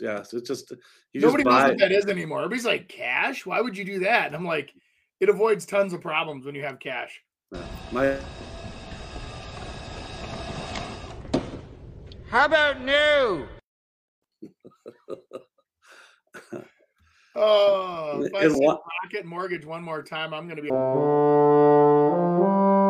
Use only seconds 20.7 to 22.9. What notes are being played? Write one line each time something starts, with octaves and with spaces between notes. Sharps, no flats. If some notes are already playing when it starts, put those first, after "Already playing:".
Already playing: C3
D3
F3
G3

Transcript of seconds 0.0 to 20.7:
Yeah, it's just you Nobody just knows what that is anymore. Everybody's like, cash? Why would you do that? And I'm like, it avoids tons of problems when you have cash. My How about new? Oh, if I And see what- rocket mortgage one more time, I'm going to be